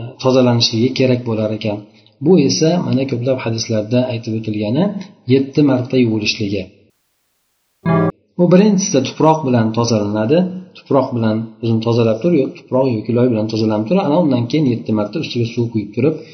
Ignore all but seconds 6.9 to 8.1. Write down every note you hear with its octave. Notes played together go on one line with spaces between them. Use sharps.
G#2 C#3 E3 G#3 G4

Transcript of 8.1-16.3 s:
bu birinchisida tuproq bilan tozalanadi. Tuproq bilan o'zini tozalab turib yo'q tuproq yoki loy bilan tozalanib turib ana undan keyin yetti marta ustiga suv quyib turib